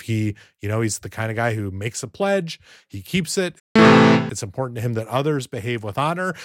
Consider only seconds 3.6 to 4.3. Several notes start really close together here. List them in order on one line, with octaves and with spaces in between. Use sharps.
A3 E3 A2 C3